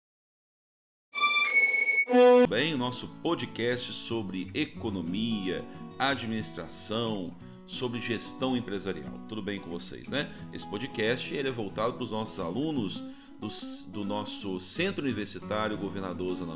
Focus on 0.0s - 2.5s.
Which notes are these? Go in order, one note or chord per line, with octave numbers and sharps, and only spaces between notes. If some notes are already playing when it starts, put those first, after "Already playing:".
D6
C#7
B3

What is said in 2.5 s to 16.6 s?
bem? Nosso podcast sobre economia, administração, sobre gestão empresarial. Tudo bem com vocês, né? Esse podcast ele é voltado para os nossos alunos do, do nosso Centro Universitário Governador Zana